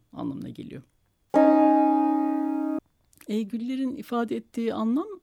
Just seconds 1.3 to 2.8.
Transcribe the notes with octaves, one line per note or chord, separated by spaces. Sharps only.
C#4 D#4